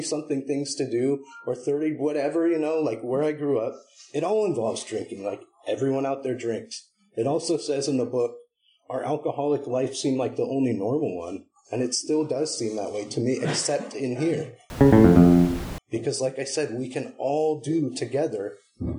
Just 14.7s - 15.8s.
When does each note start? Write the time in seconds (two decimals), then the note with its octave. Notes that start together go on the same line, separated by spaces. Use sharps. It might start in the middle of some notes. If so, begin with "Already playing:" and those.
14.81 C#3
14.93 A2
15.04 F2
15.16 F2